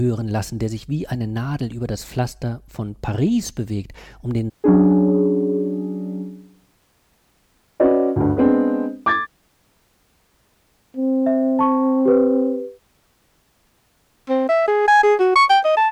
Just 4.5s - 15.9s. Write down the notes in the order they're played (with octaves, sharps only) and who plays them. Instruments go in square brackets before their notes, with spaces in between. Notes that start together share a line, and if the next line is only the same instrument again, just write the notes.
[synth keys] F#3 C#4 D4 G#4
[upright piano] C#4 F#4 B4 D5 D#5
D2 G2
G#3 B3 C4 D4
D6 G#6 A6
[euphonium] C4
[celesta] E5
A5 C#6
G4 B4
[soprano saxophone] C4
E5
G#4
G#5
G#4
F#4
C#6
G5
D#5
A5